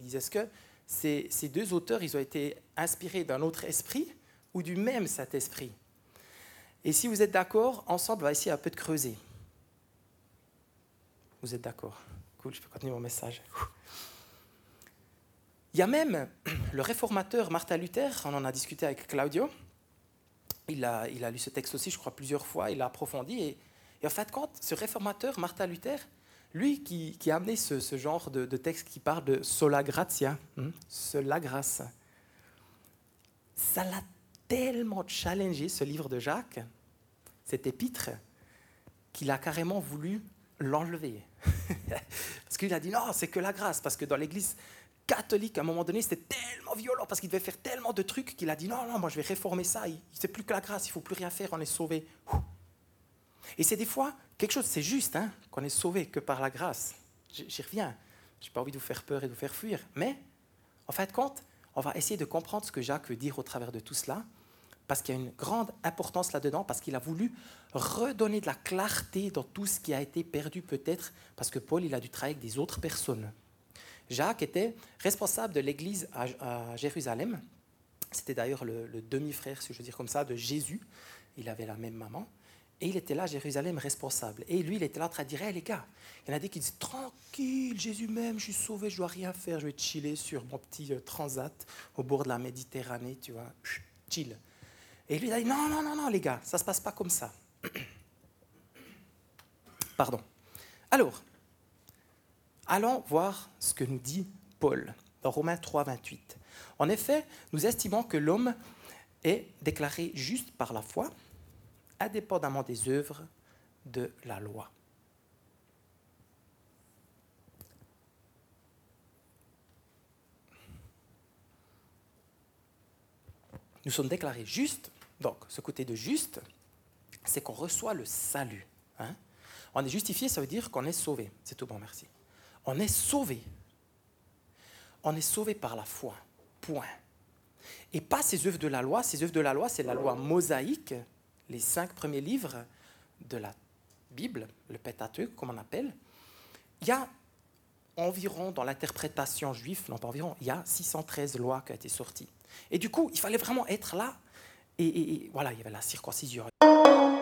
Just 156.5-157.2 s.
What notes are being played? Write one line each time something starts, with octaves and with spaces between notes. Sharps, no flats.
D#4
C#4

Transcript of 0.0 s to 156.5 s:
disait Est-ce que ces, ces deux auteurs, ils ont été inspirés d'un autre esprit ou du même Saint-Esprit? Et si vous êtes d'accord, ensemble, on va essayer un peu de creuser. Vous êtes d'accord. Cool, je peux continuer mon message. Il y a même le réformateur Martin Luther, on en a discuté avec Claudio, il a, lu ce texte aussi, je crois, plusieurs fois, il l'a approfondi, et, en fait, quand ce réformateur Martin Luther, lui qui, a amené ce, genre de, texte qui parle de sola gratia, hein, la grâce, ça l'a tellement challengé, ce livre de Jacques, cet épître, qu'il a carrément voulu l'enlever. parce qu'il a dit non, c'est que la grâce, parce que dans l'Église catholique, à un moment donné, c'était tellement violent parce qu'il devait faire tellement de trucs qu'il a dit non, non, moi je vais réformer ça. Il sait plus que la grâce, il faut plus rien faire, on est sauvé. Et c'est des fois quelque chose, c'est juste, hein, qu'on est sauvé que par la grâce. J'y reviens. J'ai pas envie de vous faire peur et de vous faire fuir, mais en fin de compte, on va essayer de comprendre ce que Jacques veut dire au travers de tout cela, parce qu'il y a une grande importance là-dedans, parce qu'il a voulu redonner de la clarté dans tout ce qui a été perdu peut-être, parce que Paul, il a dû travailler avec des autres personnes. Jacques était responsable de l'église à, Jérusalem. C'était d'ailleurs le, demi-frère, si je veux dire comme ça, de Jésus. Il avait la même maman. Et il était là, Jérusalem, responsable. Et lui, il était là en train hey, les gars, il y en a des qui disent Tranquille, Jésus même, je suis sauvé, je dois rien faire, je vais chiller sur mon petit euh, transat au bord de la Méditerranée, tu vois, chill. Et lui, a dit Non, non, non, non, les gars, ça ne se passe pas comme ça. Pardon. Alors, Allons voir ce que nous dit Paul dans Romains 3, 28. En effet, nous estimons que l'homme est déclaré juste par la foi, indépendamment des œuvres de la loi. Nous sommes déclarés justes. Donc, ce côté de juste, c'est qu'on reçoit le salut. Hein. On est justifié, ça veut dire qu'on est sauvé. C'est tout bon, merci. On est sauvé. On est sauvé par la foi. Point. Et pas ces œuvres de la loi. Ces œuvres de la loi, c'est la loi mosaïque, les cinq premiers livres de la Bible, le Pentateuque, comme on appelle. Il y a environ, dans l'interprétation juive, non pas environ, il y a 613 lois qui ont été sorties. Et du coup, il fallait vraiment être là. Et, voilà, il y avait la circoncision,